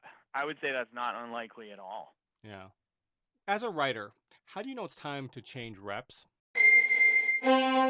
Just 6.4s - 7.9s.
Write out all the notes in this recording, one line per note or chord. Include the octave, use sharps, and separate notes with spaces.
C7
C7
C4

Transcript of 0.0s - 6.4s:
I would say that's not unlikely at all. Yeah. As a writer, how do you know it's time to change reps?